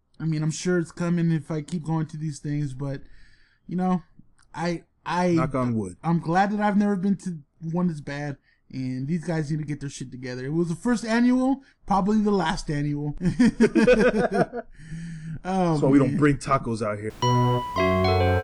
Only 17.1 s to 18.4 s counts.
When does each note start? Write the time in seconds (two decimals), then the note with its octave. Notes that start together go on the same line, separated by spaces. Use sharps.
17.22 B2 B5
17.76 F#2 F#4 E5 C6
18.04 A4 F#5
18.20 C5